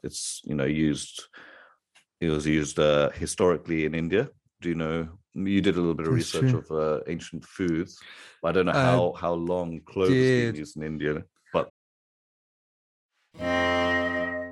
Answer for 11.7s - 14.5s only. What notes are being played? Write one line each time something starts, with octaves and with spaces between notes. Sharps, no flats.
F2 C4 D#5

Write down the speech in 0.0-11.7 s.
it's you know used. It was used uh, historically in India. Do you know? You did a little bit of That's research true. of uh, ancient foods. I don't know how how long cloves been used in India, but